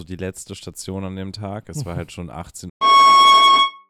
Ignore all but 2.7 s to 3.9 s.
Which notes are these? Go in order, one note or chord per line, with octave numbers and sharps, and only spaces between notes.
C#6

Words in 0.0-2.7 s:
die letzte Station an dem Tag. Es war halt schon 18